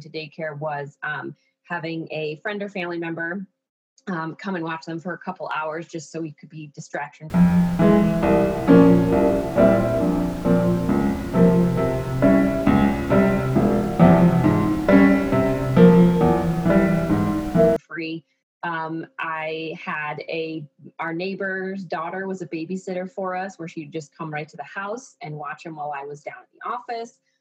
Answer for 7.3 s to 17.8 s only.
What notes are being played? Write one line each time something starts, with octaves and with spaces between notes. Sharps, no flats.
F2
E3 G#3
C2
A#2 F3 A#3 C#4
C2
A#2 G3 C4 E4
A#1
A#2 F3 C4
C#2
C3 F3 A#3
C3
G3 C#4 E4
C#2
C3 G3
E1
E2 C3 F3
G#2
G3 C#4
C3
F3 A#3
E2
E3 G3
G#2
E3 A#3 E4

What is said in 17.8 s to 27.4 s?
free. Um, I had a our neighbor's daughter was a babysitter for us, where she'd just come right to the house and watch them while I was down at the office.